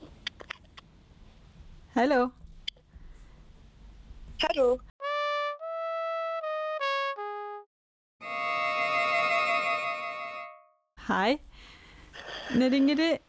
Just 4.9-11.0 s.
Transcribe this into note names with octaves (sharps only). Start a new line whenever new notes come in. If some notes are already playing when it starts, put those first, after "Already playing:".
D5
E5
D#5
C#5
G#4
D#5 F5 C#6 D#6 E6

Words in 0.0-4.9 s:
Hallo. Hallo.